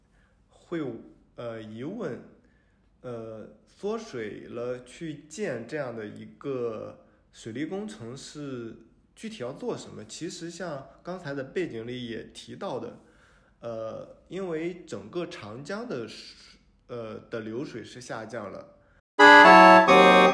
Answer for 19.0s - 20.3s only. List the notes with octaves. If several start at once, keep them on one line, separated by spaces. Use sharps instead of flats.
D4 G#4 B5
F#3 E4 C#5 A5
D#2 F#3 C4 G4 C#6 D#6